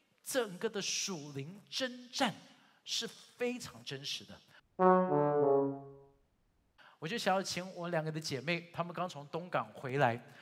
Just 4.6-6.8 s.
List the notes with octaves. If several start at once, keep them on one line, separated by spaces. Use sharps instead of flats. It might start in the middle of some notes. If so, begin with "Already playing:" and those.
F#3
D3
C#3